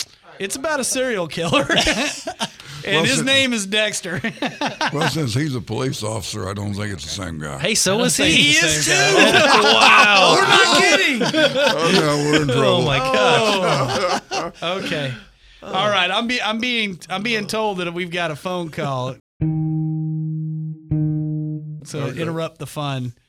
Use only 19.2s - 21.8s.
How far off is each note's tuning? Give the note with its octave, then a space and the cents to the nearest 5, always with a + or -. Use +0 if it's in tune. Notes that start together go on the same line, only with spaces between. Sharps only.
D#3 +15
D#3 -25